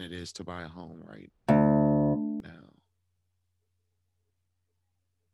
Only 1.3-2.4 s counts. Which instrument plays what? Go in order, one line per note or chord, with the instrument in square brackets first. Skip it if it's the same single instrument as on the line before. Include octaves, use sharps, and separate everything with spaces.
[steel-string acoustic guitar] D2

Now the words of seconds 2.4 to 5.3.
now.